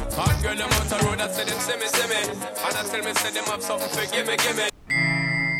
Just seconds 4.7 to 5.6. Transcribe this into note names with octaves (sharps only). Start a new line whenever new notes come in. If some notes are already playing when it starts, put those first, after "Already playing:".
C#3 E3 B6 C7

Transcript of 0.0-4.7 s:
Hot girl, them out road, I say them see me, see me. And I tell me, say them have something for give me, give me.